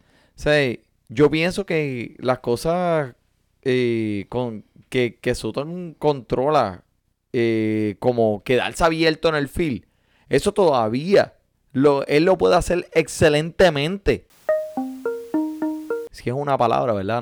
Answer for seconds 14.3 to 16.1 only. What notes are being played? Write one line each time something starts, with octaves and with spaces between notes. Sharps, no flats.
D#5
C4
A#4
D#4
D#4
A#4